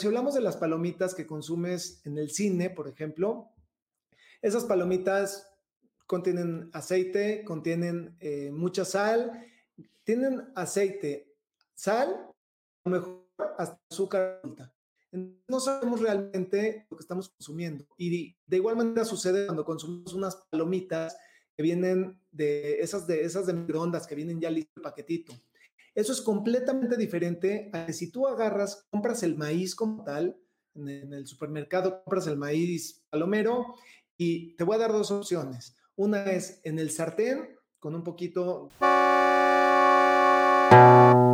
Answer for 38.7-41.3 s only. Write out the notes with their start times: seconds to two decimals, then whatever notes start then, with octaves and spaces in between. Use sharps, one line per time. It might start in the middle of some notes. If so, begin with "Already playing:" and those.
38.82 C#4 F#4 D5
40.71 B2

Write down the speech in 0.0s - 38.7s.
si hablamos de las palomitas que consumes en el cine, por ejemplo, esas palomitas contienen aceite, contienen eh, mucha sal, tienen aceite, sal mejor hasta azúcar No sabemos realmente lo que estamos consumiendo. Y de igual manera sucede cuando consumimos unas palomitas que vienen de esas de esas de microondas que vienen ya listo el paquetito. Eso es completamente diferente a que si tú agarras, compras el maíz como tal, en el supermercado compras el maíz palomero y te voy a dar dos opciones. Una es en el sartén, con un poquito